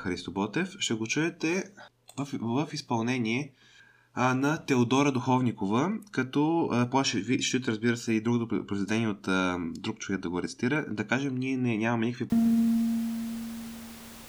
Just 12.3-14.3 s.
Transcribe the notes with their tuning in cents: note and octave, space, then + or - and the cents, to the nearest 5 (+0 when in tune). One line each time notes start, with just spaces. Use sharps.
A#3 -30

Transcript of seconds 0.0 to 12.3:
Христо Ботев. Ще го чуете в, в изпълнение а, на Теодора Духовникова, като а, ще, разбира се и другото произведение от а, друг човек да го рестира. Да кажем, ние не, нямаме никакви